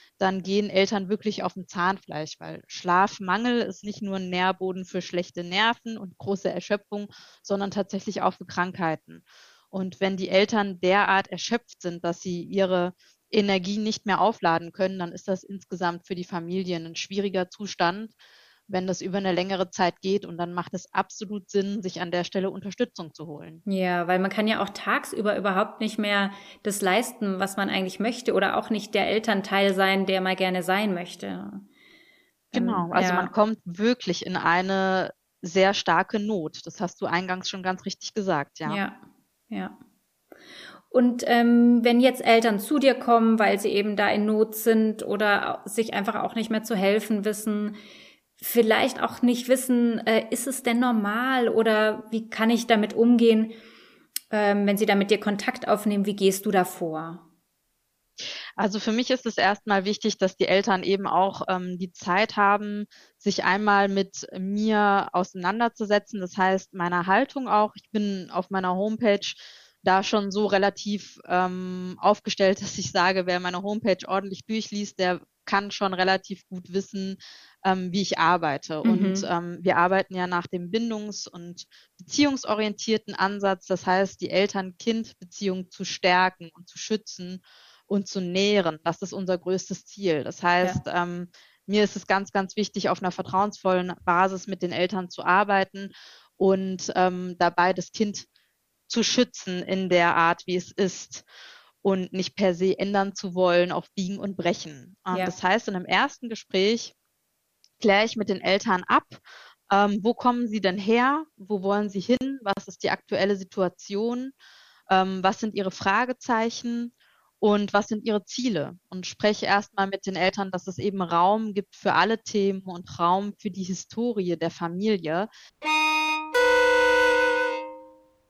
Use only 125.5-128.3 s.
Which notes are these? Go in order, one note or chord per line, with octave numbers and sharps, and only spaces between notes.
D#4 D#6
D#4 B4 C5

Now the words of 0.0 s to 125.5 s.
dann gehen Eltern wirklich auf dem Zahnfleisch, weil Schlafmangel ist nicht nur ein Nährboden für schlechte Nerven und große Erschöpfung, sondern tatsächlich auch für Krankheiten. Und wenn die Eltern derart erschöpft sind, dass sie ihre Energie nicht mehr aufladen können, dann ist das insgesamt für die Familien ein schwieriger Zustand, wenn das über eine längere Zeit geht. Und dann macht es absolut Sinn, sich an der Stelle Unterstützung zu holen. Ja, weil man kann ja auch tagsüber überhaupt nicht mehr das leisten, was man eigentlich möchte oder auch nicht der Elternteil sein, der mal gerne sein möchte. Genau, ähm, also ja. man kommt wirklich in eine sehr starke Not. Das hast du eingangs schon ganz richtig gesagt, ja. Ja, ja. Und ähm, wenn jetzt Eltern zu dir kommen, weil sie eben da in Not sind oder sich einfach auch nicht mehr zu helfen wissen, vielleicht auch nicht wissen, äh, ist es denn normal oder wie kann ich damit umgehen, ähm, wenn sie da mit dir Kontakt aufnehmen, wie gehst du da vor? Also für mich ist es erstmal wichtig, dass die Eltern eben auch ähm, die Zeit haben, sich einmal mit mir auseinanderzusetzen. Das heißt, meiner Haltung auch. Ich bin auf meiner Homepage da schon so relativ ähm, aufgestellt, dass ich sage, wer meine Homepage ordentlich durchliest, der kann schon relativ gut wissen, ähm, wie ich arbeite. Mhm. Und ähm, wir arbeiten ja nach dem bindungs- und beziehungsorientierten Ansatz. Das heißt, die Eltern-Kind-Beziehung zu stärken und zu schützen und zu nähren. Das ist unser größtes Ziel. Das heißt, ja. ähm, mir ist es ganz, ganz wichtig, auf einer vertrauensvollen Basis mit den Eltern zu arbeiten und ähm, dabei das Kind zu schützen in der Art, wie es ist und nicht per se ändern zu wollen auf Biegen und Brechen. Ähm, ja. Das heißt, in einem ersten Gespräch kläre ich mit den Eltern ab, ähm, wo kommen sie denn her, wo wollen sie hin, was ist die aktuelle Situation, ähm, was sind ihre Fragezeichen und was sind ihre Ziele und spreche erstmal mit den Eltern, dass es eben Raum gibt für alle Themen und Raum für die Historie der Familie,